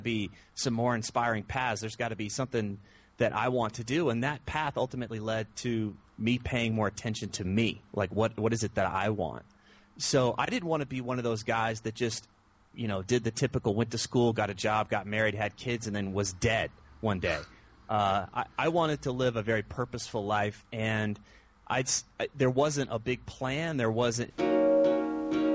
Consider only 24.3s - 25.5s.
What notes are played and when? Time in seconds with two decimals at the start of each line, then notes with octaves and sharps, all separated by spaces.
24.38 F#3 A#3 C#4 D#4
24.84 F#3 A#3 C#4
25.31 F#3 A#3 C#4 D#4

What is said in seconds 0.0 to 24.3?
be some more inspiring paths. There's got to be something that I want to do. And that path ultimately led to me paying more attention to me. Like, what, what is it that I want? So I didn't want to be one of those guys that just, you know, did the typical went to school, got a job, got married, had kids, and then was dead one day. Uh, I, I wanted to live a very purposeful life, and I'd, I, there wasn't a big plan. There wasn't.